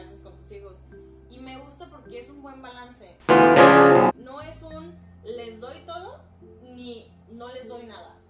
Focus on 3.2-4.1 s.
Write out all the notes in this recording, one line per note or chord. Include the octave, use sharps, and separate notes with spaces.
D2 E3 B3 F4
C#3 F3 D4 F4 G#4
B1